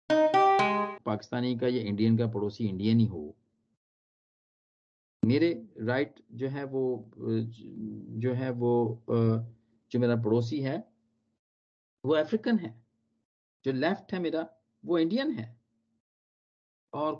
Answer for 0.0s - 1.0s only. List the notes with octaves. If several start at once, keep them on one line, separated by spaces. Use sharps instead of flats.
D#4
G4
G#3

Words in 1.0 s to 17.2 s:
पाकिस्तानी का या इंडियन का पड़ोसी इंडियन ही हो। मेरे राइट जो है वो, जो है वो, जो मेरा पड़ोसी है, वो अफ्रीकन है, जो लेफ़्ट है मेरा वो इंडियन है। और